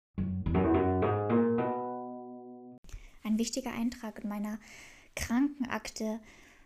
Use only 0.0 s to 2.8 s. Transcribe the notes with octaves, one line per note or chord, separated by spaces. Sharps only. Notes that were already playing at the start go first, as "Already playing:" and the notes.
F#2
E2
F#2
E2
F#2
G#2
A#2
B2